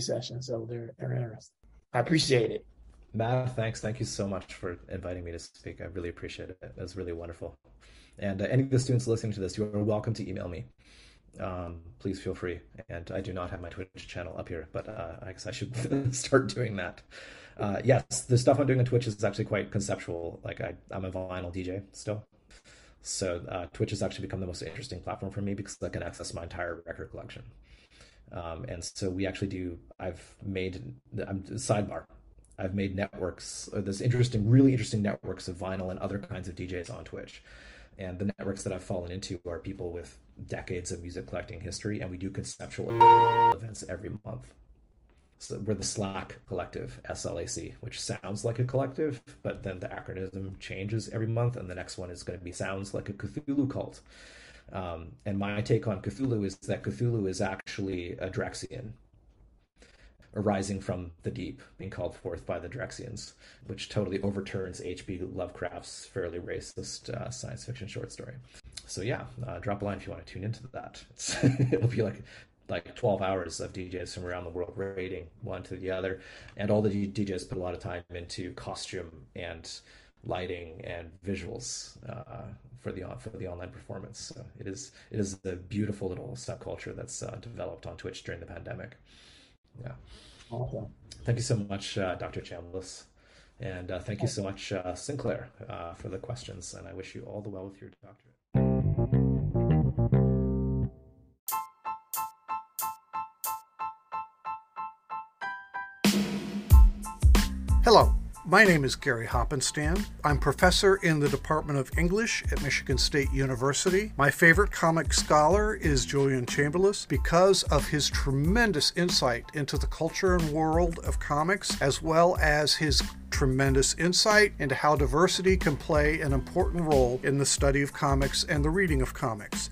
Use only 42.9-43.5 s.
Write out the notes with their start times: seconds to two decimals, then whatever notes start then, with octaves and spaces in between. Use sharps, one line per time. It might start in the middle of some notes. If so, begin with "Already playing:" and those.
Already playing: A#2
43.00 A#4 A#5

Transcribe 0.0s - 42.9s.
sessions, so they're they're interesting. I appreciate it. Matt, thanks. Thank you so much for inviting me to speak. I really appreciate it. Was really wonderful. And uh, any of the students listening to this, you are welcome to email me um, please feel free. And I do not have my Twitch channel up here, but uh, I guess I should start doing that. Uh, yes, the stuff I'm doing on Twitch is actually quite conceptual. Like I, I'm a vinyl DJ still, so uh, Twitch has actually become the most interesting platform for me because I can access my entire record collection. Um, and so we actually do. I've made. I'm sidebar. I've made networks. Uh, this interesting, really interesting networks of vinyl and other kinds of DJs on Twitch. And the networks that I've fallen into are people with decades of music collecting history, and we do conceptual